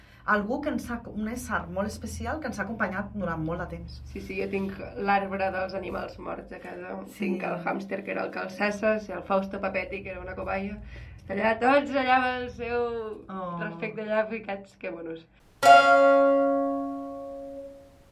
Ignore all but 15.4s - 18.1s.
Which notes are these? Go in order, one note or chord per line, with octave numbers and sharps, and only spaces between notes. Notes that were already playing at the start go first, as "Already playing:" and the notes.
C#4 F5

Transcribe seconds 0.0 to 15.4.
algú que ens ha, un ésser molt especial que ens ha acompanyat durant molt de temps. Sí, sí, jo tinc l'arbre dels animals morts a casa. Sí. Tinc el hàmster, que era el Calcesses, i el Fausto Papetti, que era una cobaia. Allà, tots allà amb el seu Oh. respecte allà ficats, que bonos.